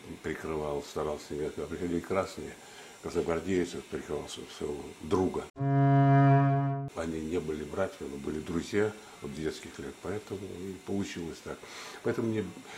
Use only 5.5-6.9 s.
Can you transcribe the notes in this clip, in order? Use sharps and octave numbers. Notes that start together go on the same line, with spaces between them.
C#3